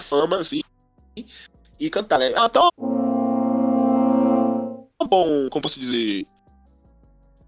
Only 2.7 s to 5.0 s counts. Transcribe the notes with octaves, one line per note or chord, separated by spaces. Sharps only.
A2 A#3 C4